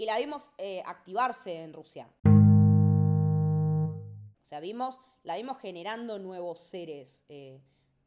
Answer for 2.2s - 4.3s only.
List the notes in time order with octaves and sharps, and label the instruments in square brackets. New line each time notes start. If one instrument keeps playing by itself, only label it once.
[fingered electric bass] G#2 [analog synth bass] D#3